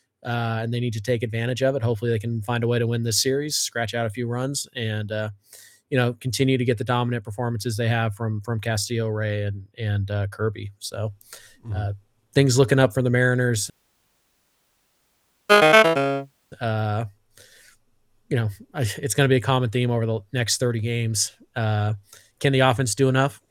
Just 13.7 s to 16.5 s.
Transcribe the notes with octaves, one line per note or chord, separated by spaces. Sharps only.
G#3
D#3
A3
E3
C#3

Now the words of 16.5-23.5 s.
Uh, you know, it's going to be a common theme over the next 30 games. Uh, can the offense do enough?